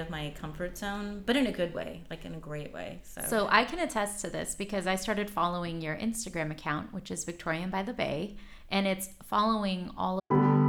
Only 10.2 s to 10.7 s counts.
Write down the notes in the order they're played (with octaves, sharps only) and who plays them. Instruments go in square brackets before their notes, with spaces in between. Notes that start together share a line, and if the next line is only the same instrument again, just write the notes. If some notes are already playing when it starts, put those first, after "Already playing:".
[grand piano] D3 G3 B3 B5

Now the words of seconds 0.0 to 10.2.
of my comfort zone, but in a good way, like in a great way. So, So I can attest to this because I started following your Instagram account, which is Victorian by the Bay, and it's following all